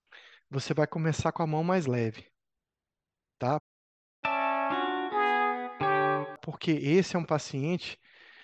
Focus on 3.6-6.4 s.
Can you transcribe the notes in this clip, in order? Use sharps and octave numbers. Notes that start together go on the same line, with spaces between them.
C#4 D5 E5 A5
D4 F4 F#4
B3 G#4
D3 G4 C#5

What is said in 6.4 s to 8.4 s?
Porque esse é um paciente